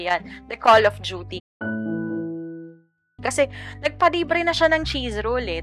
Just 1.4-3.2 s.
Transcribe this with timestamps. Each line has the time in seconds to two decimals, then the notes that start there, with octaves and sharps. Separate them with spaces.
1.61 A2 F#6
1.85 E3
2.10 E3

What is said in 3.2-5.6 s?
Kasi, nagpalibre na siya ng cheese roll eh.